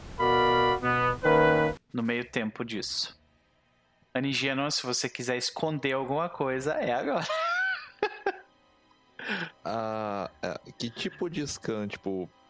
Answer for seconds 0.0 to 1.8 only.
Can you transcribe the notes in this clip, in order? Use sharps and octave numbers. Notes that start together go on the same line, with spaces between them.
B2 F#4 A#4 D5 F5 B5
B2 B3
D#3 A#3 C#4 B4